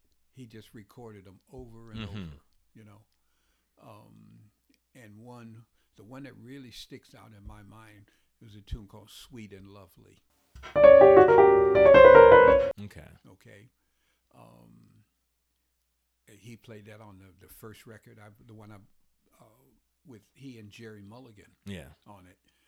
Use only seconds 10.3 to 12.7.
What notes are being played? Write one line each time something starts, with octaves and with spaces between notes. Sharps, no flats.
D5
C#5
G4
F#4
A#4
G4
D5
C#5
C5
B4
A#4
B4
C#5